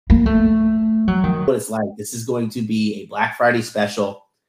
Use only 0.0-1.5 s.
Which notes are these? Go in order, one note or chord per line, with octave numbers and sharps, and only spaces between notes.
A#3
A3
F#3
D#3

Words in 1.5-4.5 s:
what it's like. This is going to be a Black Friday special.